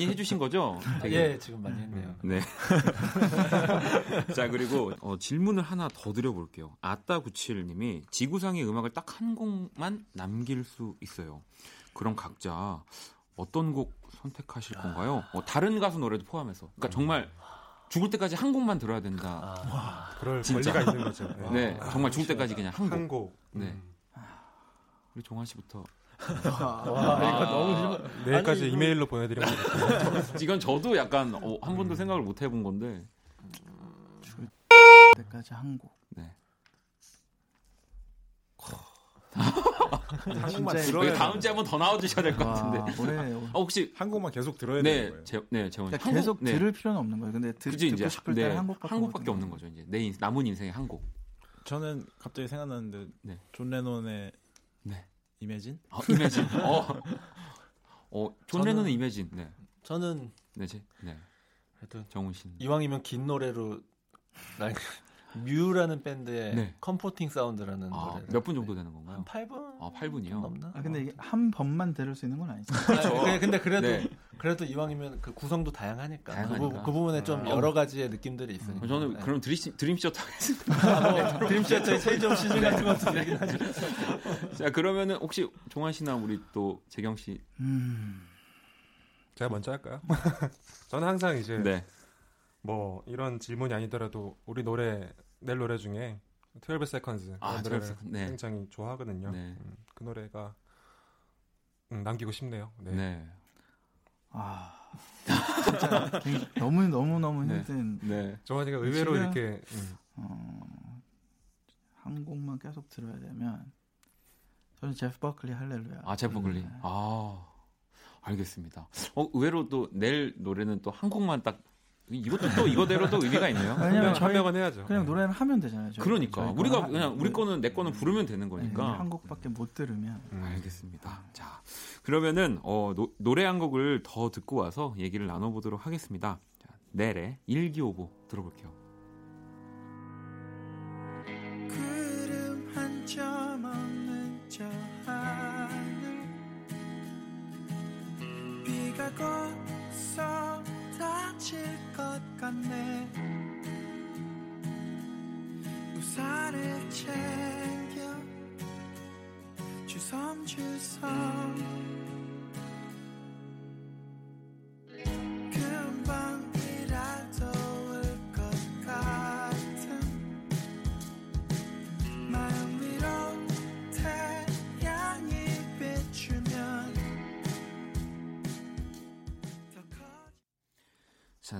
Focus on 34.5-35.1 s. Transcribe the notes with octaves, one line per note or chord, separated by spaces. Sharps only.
A#4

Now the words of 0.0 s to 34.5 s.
해주신 거죠? 되게... 예, 지금 많이 했네요. 네. 자 그리고 어, 질문을 하나 더 드려볼게요. 아따97님이 지구상의 음악을 딱한 곡만 남길 수 있어요. 그럼 각자 어떤 곡 선택하실 건가요? 어, 다른 가수 노래도 포함해서. 그러니까 정말 죽을 때까지 한 곡만 들어야 된다. 아, 와, 그럴 진짜. 권리가 있는 거죠. 네, 네 아, 정말 죽을 때까지 그냥 한 곡. 한 곡. 네. 음. 우리 종환 씨부터. 와, 아, 이거 너무 내일까지 아니, 이메일로 보내드리면 이건 저도 약간 어, 한 번도 음. 생각을 못 해본 건데. 죽을